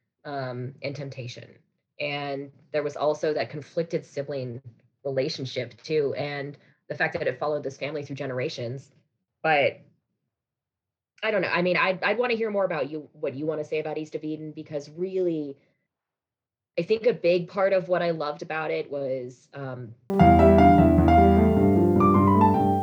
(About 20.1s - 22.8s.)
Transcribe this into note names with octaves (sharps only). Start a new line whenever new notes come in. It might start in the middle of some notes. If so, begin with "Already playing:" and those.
Already playing: G3
E2 F5
G3 E5
D3 F5
E2 E5
E2
F5
G3
A3
G2
F3
G2 D6
G2 C6
B5
A3
A5
G2 G5